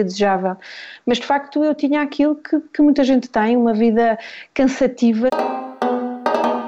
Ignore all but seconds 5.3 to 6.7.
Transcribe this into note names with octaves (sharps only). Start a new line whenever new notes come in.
D#4
C4
B3
D#4
E4
B3 D#4